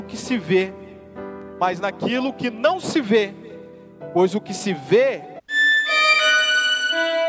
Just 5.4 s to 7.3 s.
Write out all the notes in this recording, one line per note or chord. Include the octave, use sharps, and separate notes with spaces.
A6
D#5 D7
F#6
E4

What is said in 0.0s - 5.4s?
que se vê, mas naquilo que não se vê Pois o que se vê